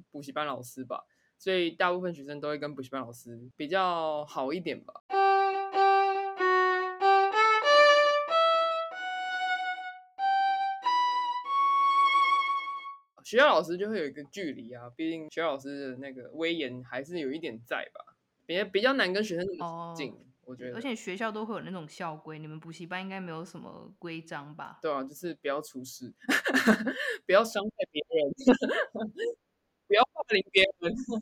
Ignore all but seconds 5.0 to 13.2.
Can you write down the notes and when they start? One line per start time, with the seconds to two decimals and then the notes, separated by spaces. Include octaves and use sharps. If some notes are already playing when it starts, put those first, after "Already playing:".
5.11 G4
5.73 G4
6.38 F#4
7.01 G4
7.33 A4
7.64 D5
8.29 E5
8.93 F#5
10.20 G5
10.83 B5
11.47 C#6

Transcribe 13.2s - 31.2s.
学校老师就会有一个距离啊，毕竟学校老师的那个威严还是有一点在吧，比较比较难跟学生那么近。Oh. 我觉得，而且学校都会有那种校规，你们补习班应该没有什么规章吧？对啊，就是不要出事，不要伤害别人，不要霸凌别人，